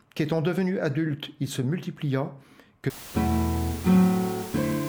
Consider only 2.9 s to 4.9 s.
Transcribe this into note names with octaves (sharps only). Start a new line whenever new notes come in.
E2 B2 A3 E4
A2 F#3 A3 C4
D3 A3 E4 A4 C5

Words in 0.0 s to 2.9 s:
qu'étant devenu adulte, il se multiplia, que